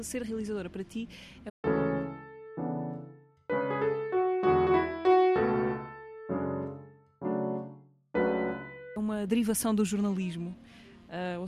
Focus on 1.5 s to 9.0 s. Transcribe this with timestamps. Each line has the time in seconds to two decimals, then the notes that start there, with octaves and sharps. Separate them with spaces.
1.64 D2 C#3 E3 G#3 C#4 A4
2.57 C#3 E3 B3 D4
3.50 C#3 G#3 D4 B4
3.70 G#4
3.82 A4
4.12 F#4
4.43 E2 D3 G#3 F#4
4.67 F#4
4.74 E4
5.05 F#4
5.35 C#2 B2 A3 A4
6.29 F#2 C#3 G#3 D4
7.21 C#3 F#3 A3 D4
8.14 C#2 C#3 F#3 A3 D4 B4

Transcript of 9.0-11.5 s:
uma derivação do jornalismo uh, ou